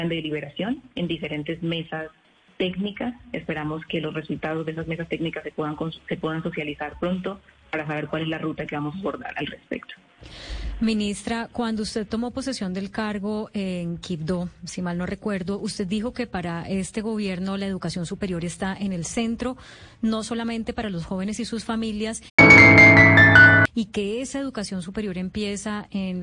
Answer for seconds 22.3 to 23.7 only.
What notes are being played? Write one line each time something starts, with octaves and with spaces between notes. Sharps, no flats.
G#2 E3 A3 C#4 C#7
C#7
C7
C7
B6
A6
F#6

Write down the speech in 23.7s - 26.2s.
y que esa educación superior empieza en